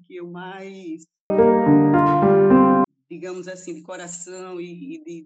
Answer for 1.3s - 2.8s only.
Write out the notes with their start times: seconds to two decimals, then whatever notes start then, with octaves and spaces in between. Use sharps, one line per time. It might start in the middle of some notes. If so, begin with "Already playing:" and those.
Already playing: G3 D#4
1.38 A#3
1.66 D3
1.94 F4
2.22 G3
2.50 C4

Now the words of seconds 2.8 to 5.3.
digamos assim, de coração e, e de,